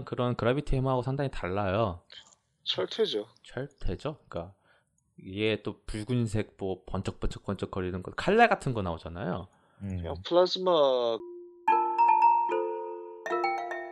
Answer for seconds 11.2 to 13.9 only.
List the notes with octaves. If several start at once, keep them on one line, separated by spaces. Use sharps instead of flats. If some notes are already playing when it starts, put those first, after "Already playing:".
Already playing: F4
D4 F4 A#4 A5
A#5
A5
A#5
F4 A4 C5
E5
F4 A#4 F5
G5
F5
E5